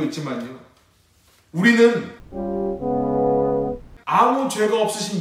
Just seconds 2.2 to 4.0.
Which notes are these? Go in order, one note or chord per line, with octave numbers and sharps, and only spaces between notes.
G3 C#4 F4 G4
C#3 G#3 B3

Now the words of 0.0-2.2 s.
있지만요. 우리는